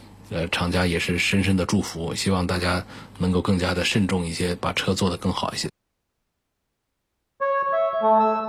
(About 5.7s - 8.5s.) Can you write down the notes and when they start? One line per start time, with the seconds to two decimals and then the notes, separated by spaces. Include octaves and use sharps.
7.41 C#5
7.73 E5
8.02 A3
8.20 E6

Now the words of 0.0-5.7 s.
呃，厂家也是深深的祝福，希望大家能够更加的慎重一些，把车做得更好一些。